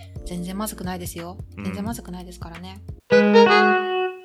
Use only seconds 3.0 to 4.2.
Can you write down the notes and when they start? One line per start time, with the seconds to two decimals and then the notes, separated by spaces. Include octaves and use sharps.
3.12 G#3 B4
3.35 A#4
3.46 F#4 G#4